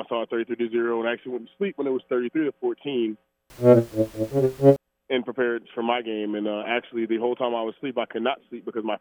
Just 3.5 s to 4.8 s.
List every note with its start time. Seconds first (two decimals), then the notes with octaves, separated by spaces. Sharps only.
3.61 B2
3.72 A#2
3.94 A2
4.16 A2
4.32 C#3
4.39 C3
4.60 C#3